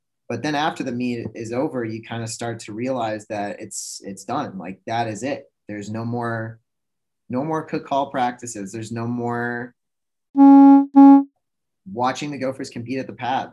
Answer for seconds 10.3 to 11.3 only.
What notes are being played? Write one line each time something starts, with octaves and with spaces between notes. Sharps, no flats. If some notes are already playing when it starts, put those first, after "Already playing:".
C#4
C#4